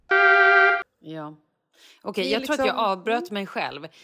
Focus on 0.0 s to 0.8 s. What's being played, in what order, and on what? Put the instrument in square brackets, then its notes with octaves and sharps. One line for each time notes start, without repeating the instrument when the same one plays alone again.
[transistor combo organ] G4 [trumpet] F5